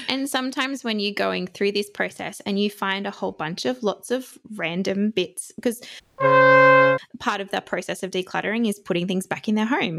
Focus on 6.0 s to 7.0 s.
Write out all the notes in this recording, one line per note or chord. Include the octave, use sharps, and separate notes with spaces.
C#3 C5